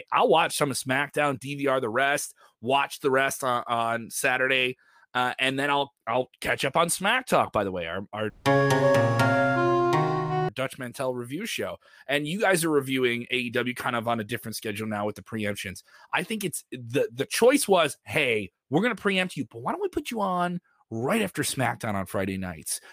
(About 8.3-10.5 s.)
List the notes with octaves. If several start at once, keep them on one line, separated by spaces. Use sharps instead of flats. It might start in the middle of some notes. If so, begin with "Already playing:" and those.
C#3 C#5
C3
C#5
A#2
C3 F5
F4
D#3 F#4
F#4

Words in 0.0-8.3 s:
I'll watch some of SmackDown, DVR the rest, watch the rest on, on Saturday. Uh, and then I'll I'll catch up on Smack Talk, by the way, our, our